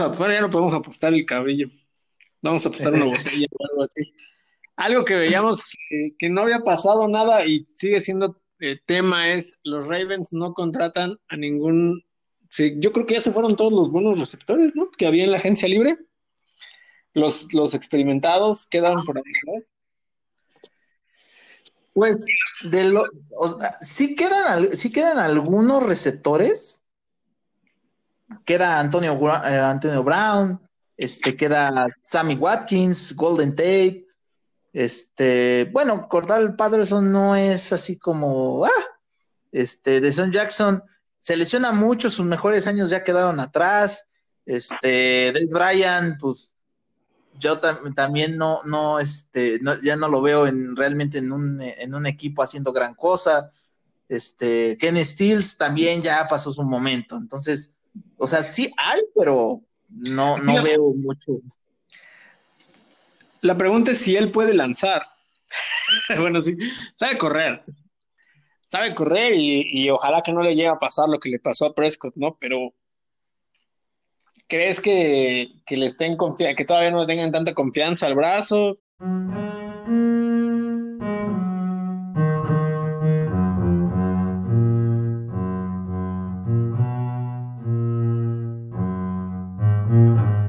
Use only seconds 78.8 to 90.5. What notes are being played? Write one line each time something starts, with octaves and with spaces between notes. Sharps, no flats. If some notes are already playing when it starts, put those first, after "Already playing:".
F#3
G#3
A#3
G#3
F#3
D#3
D#3
D#3
F#2
F2
F#2
A#2
F#2
F#2
A#2
B2
A#2
F#2
G#2
A#2
G#2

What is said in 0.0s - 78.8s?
afuera, ya no podemos apostar el cabello. Vamos a apostar una botella o algo así. Algo que veíamos que, no había pasado nada y sigue siendo eh, tema es los Ravens no contratan a ningún. Sí, yo creo que ya se fueron todos los buenos receptores, ¿no? Que había en la agencia libre. Los, los experimentados quedaron por ahí, Pues de lo, sí quedan, sí quedan algunos receptores, queda Antonio, eh, Antonio Brown, este, queda Sammy Watkins, Golden Tate, este, bueno, Cordal Patterson no es así como, ah, este, Jackson se lesiona mucho, sus mejores años ya quedaron atrás, este, Dave Bryan, pues, yo también no, no, este, ya no lo veo en, realmente en un, en un equipo haciendo gran cosa, este, Ken Stills también ya pasó su momento, entonces, o sea, sí hay, pero no, no veo mucho. La pregunta es si él puede lanzar. bueno, sí, sabe correr. Sabe correr y, ojalá que no le llegue a pasar lo que le pasó a Prescott, ¿no? Pero ¿crees que, le estén confiando, que todavía no tengan tanta confianza al brazo?